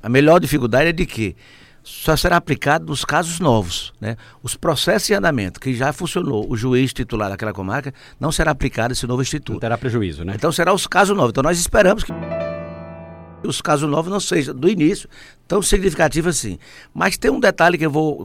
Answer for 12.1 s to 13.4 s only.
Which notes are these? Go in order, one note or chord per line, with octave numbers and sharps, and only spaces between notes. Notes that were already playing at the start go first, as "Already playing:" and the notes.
Already playing: F2 E3 A3 E5
D5
E5
D5